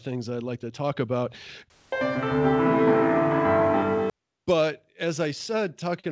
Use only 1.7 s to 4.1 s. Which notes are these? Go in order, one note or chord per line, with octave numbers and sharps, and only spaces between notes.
C5
C3 D5
C3
A4
D2
C3 G4
E3
A3
E3
A3
A1 C4
A1
D4
D3
A1 E4
G2
G2
G3 A4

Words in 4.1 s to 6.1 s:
But as I said, talking